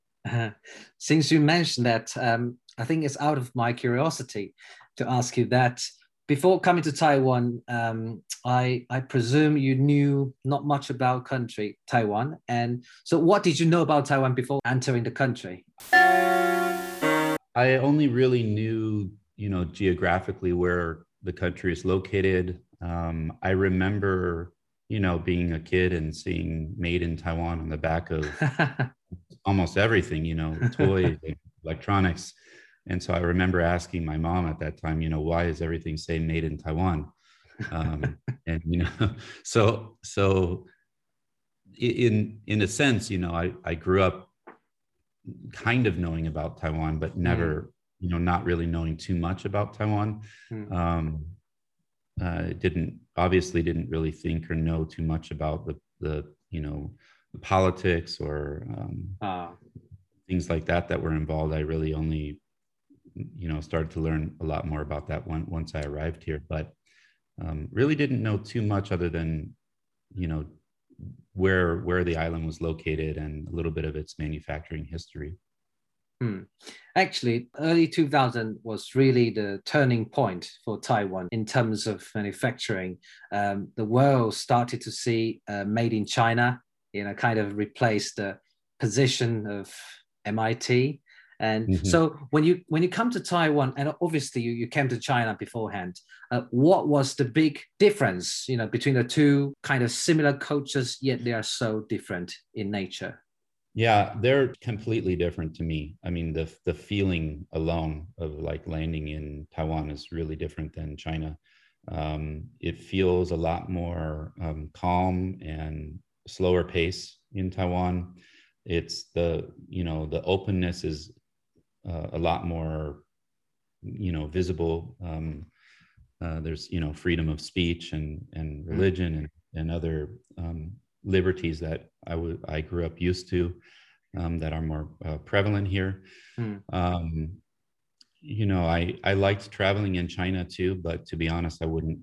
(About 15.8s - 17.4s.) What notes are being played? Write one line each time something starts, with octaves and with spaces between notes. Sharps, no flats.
F#3 C#4 F4 F#5 A6
D#3 C#4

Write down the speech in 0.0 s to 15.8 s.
Uh, since you mentioned that, um, I think it's out of my curiosity to ask you that. Before coming to Taiwan, um, I, I presume you knew not much about country Taiwan, and so what did you know about Taiwan before entering the country?